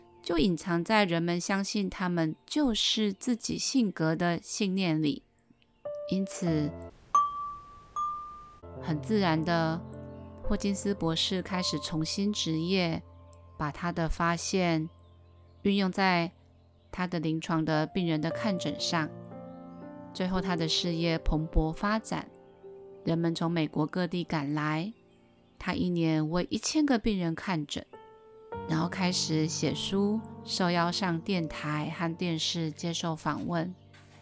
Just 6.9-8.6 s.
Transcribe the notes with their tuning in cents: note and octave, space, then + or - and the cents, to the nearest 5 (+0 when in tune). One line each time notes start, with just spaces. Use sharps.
D6 -20
D6 +30